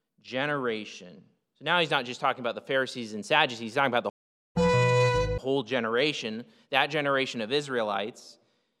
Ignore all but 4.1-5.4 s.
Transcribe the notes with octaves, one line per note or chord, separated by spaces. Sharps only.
D#1 F3 B4
B2
G#1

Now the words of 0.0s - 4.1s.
generation so now he's not just talking about the Pharisees and Sadducees, he's talking about the